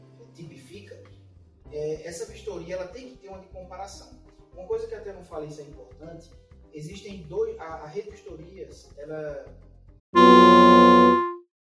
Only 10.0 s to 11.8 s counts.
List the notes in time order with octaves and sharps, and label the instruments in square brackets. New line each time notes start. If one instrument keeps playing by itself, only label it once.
[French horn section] F2 F#3 B3 [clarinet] F4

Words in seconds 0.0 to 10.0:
é, tipifica, é, essa vistoria ela tem que ter uma de comparação. Uma coisa que até não falei, isso é importante, existem dois, a, a rede de vistorias, ela